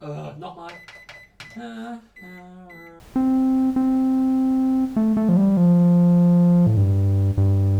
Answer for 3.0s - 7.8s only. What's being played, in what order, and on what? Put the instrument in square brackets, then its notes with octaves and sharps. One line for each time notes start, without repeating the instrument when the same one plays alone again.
[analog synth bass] C4
C4
A3
A3
F3
G3
F3
A2
G2
G2